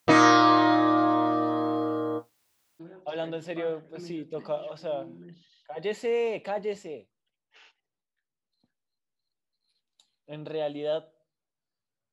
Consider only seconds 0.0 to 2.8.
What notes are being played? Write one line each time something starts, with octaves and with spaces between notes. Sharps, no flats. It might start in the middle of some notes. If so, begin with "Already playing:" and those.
A#2 D#4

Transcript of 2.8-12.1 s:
hablando en serio, pues sí, toca, o sea, cállese, cállese. En realidad,